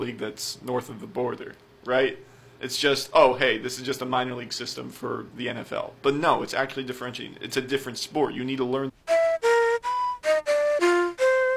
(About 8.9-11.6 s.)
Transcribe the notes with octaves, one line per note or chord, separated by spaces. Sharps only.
E5
A#4
B5
D#5
D5
F4
C5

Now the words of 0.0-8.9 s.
league that's north of the border, right? It's just oh hey this is just a minor league system for the NFL, but no, it's actually differentiating. It's a different sport. You need to learn